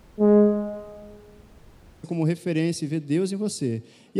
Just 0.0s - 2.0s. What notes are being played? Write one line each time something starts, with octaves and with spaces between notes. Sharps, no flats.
G#3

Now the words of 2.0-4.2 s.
como referência e ver Deus em você. E